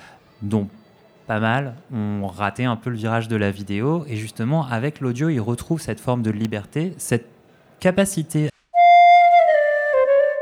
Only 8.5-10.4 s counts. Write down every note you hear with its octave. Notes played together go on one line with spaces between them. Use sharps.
F5
F5
E5
D#5
D5
C5
C#5
D5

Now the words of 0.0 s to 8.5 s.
Donc pas mal ont raté un peu le virage de la vidéo. Et justement, avec l'audio, ils retrouvent cette forme de liberté, cette capacité